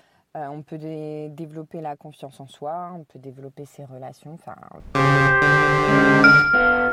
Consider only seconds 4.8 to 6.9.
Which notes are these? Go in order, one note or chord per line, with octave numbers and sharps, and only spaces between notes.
C#3 G4 C5
D3
G#3 C#4
F6
B3 F4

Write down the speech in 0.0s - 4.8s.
Euh, on peut développer la confiance en soi, on peut développer ses relations, enfin, en